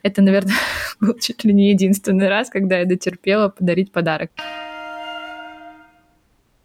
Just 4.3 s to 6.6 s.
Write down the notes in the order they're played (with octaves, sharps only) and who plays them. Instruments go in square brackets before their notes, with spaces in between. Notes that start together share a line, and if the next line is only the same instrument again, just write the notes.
[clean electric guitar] D#4 [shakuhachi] F5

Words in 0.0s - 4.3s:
Это, наверное, был чуть ли не единственный раз, когда я дотерпела подарить подарок.